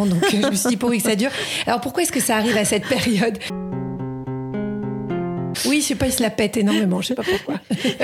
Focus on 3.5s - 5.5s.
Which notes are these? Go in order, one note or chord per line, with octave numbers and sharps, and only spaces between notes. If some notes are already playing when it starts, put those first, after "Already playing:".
Already playing: F#3 G#4
C3
C3
C3
G#3
C3
F3 F4
C3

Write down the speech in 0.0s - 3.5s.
donc je me suis dit pourvu que ça dure. Alors pourquoi est-ce que ça arrive à cette période?